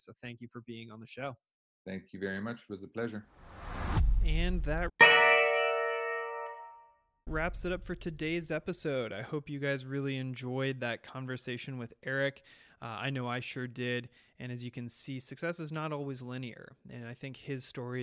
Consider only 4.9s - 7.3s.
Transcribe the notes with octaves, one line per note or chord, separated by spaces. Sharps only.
A#4 D5 E5 F#5